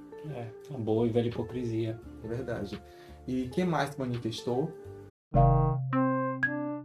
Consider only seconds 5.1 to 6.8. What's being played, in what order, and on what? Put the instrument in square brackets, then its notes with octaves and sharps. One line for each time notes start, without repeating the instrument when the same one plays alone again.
[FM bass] F1 [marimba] C3 D5 F5 [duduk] D#3
[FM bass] C4 [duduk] C5
[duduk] D4 [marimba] G#6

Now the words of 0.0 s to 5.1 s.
É, a boa e velha hipocrisia. É verdade. E quem mais manifestou?